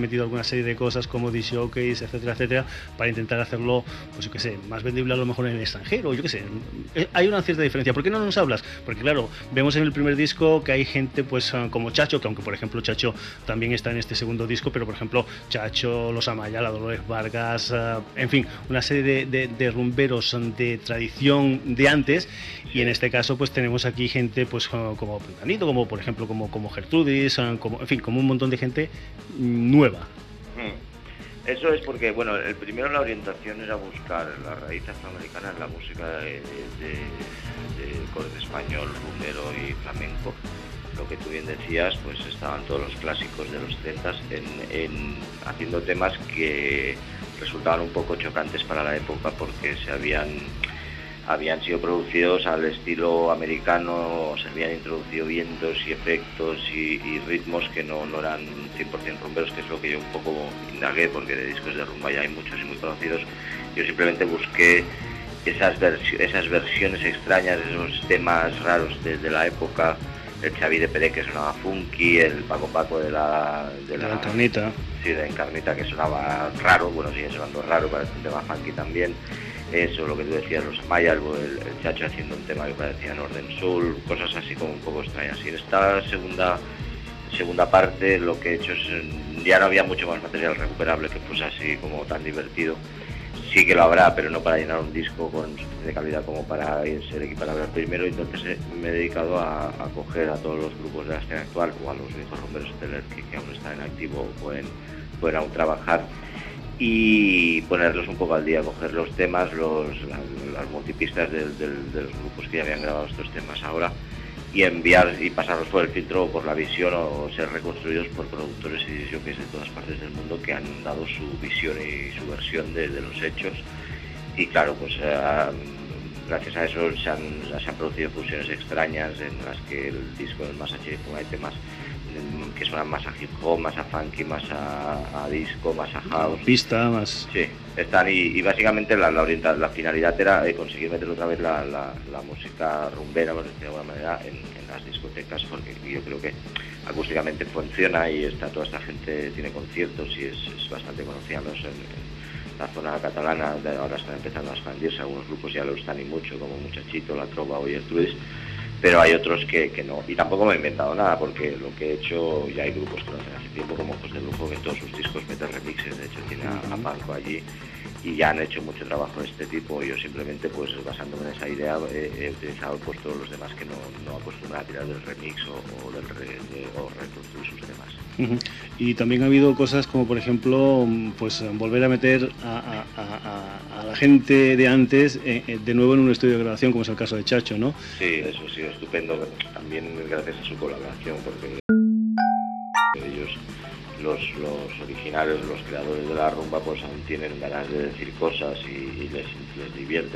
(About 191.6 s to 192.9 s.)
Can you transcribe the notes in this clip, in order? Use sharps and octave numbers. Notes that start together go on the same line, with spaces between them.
A3
F#5 G5
A5 A#5 D6 F6 A#6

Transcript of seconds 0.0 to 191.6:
metido alguna serie de cosas como disc showcase, etcétera, etcétera, para intentar hacerlo, pues yo qué sé, más vendible a lo mejor en el extranjero, yo qué sé. Eh, Hay una cierta diferencia. ¿Por qué no nos hablas? Porque claro, vemos en el primer disco que hay gente pues ah, como Chacho, que aunque por ejemplo Chacho también está en este segundo disco, pero por ejemplo Chacho, Los Amaya, la Dolores Vargas, ah, en fin, una serie de, de- de rumberos de tradición de antes y en este caso pues tenemos aquí gente pues como, Platanito, como por ejemplo como, como Gertrudis, como, en fin, como un montón de gente nueva. Mm. Eso es porque, bueno, el primero la orientación era buscar la raíz afroamericana en la música de, corte español, rumbero y flamenco. Lo que tú bien decías, pues estaban todos los clásicos de los 70 en, en- haciendo temas que resultaban un poco chocantes para la época porque se habían habían sido producidos al estilo americano, se habían introducido vientos y efectos y, y ritmos que no, no eran 100% rumberos, que es lo que yo un poco indagué, porque de discos de rumba ya hay muchos y muy conocidos. Yo simplemente busqué esas, versi- esas versiones extrañas, esos temas raros de, de la época, el Xavi de Pérez que sonaba funky, el Paco Paco de la... De La Encarnita. Sí, de Encarnita que sonaba raro, bueno, sigue sonando raro, parece un tema funky también. Eso, lo que tú decías, los Amaya, el, Chacho haciendo un tema que parecía Norden Soul, cosas así como un poco extrañas. Y en esta segunda segunda parte lo que he hecho es, eh, ya no había mucho más material recuperable que fuese así como tan divertido. Sí que lo habrá, pero no para llenar un disco con suficiente calidad como para ser equiparable al primero. Entonces eh, me he dedicado a, a coger a todos los grupos de la escena actual o a los viejos rumberos Teller que, que aún están en activo o pueden, pueden aún trabajar y ponerlos un poco al día, coger los temas, los, las, multipistas del- del- de los grupos que ya habían grabado estos temas ahora y enviar y pasarlos por el filtro o por la visión o ser reconstruidos por productores y jockeys de todas partes del mundo que han dado su visión y su versión de, los hechos. Y claro pues eh, gracias a eso se han, han producido fusiones extrañas en las que el disco más HD hay temas que suenan más a hip hop, más a funky, más a, a disco, más a house. Pista, más... Sí, están y, y básicamente la, la, orienta- la finalidad era eh, conseguir meter otra vez la, la- la música rumbera, por decirlo de alguna manera, en, en las discotecas, porque yo creo que acústicamente funciona y está toda esta gente tiene conciertos y es, es bastante conocida menos en, en la zona catalana, de ahora están empezando a expandirse, algunos grupos ya lo están y mucho, como Muchachito, La Trova o Gertrudis, pero hay otros que, que no. Y tampoco me he inventado nada, porque lo que he hecho, ya hay grupos que lo hacen hace tiempo, como Ojos de Lujo, que en todos sus discos meten remixes, de hecho tiene a, a Panko allí, y ya han hecho mucho trabajo de este tipo. Yo simplemente, pues basándome en esa idea, he, he utilizado pues todos los demás que no, no acostumbran a tirar del remix o, o del re, de- o reconstruir sus temas. Y también ha habido cosas como, por ejemplo, mm, pues eh, volver a meter a, la gente de antes eh, eh, de nuevo en un estudio de grabación, como es el caso de Chacho, ¿no? Sí, eso ha sido estupendo, también gracias a su colaboración, porque